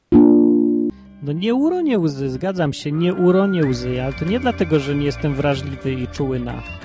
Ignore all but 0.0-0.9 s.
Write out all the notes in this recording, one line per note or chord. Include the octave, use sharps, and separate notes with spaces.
A#3 D4 F4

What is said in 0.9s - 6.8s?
No nie uronię łzy, zgadzam się, nie uronię łzy, ale to nie dlatego, że nie jestem wrażliwy i czuły na